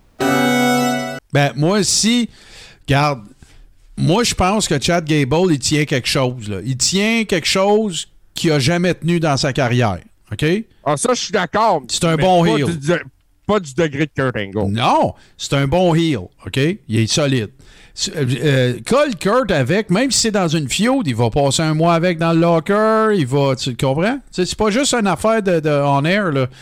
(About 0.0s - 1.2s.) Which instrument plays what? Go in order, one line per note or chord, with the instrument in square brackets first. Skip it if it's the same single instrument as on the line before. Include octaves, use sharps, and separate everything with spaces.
[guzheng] C#3 [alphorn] B3 [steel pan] G4 [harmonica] E5 F#5